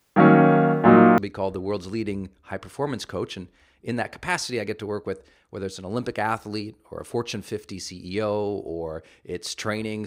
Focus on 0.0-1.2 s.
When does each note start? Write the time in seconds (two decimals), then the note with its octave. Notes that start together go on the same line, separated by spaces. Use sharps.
0.16 D#3 F#3 A#3 C#4
0.84 A#2 F#3 A#3 D#4